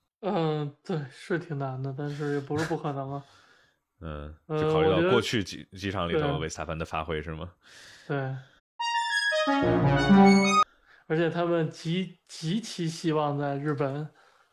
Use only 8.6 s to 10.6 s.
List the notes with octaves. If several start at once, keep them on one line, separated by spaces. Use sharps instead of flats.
A#5
A6
G#6
D#5
C#4
A#1
C#3
F#5
G3
C#7
D#6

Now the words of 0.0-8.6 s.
嗯，对，是挺难的，但是也不是不可能啊。嗯，就考虑到过去几几场里头维斯塔潘的发挥是吗？对，